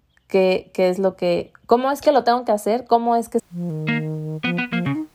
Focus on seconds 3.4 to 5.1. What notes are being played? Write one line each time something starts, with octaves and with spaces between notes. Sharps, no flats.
F3
D#3
A#3
F3 B3
B3
F3 A#3
C#3 C#4
D#4